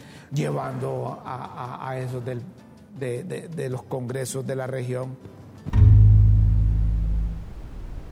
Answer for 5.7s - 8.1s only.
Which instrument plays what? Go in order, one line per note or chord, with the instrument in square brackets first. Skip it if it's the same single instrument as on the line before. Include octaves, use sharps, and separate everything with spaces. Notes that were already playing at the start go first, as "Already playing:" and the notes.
[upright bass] G#1 E2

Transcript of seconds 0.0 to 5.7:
llevando a, a- a esos del- de los congresos de la región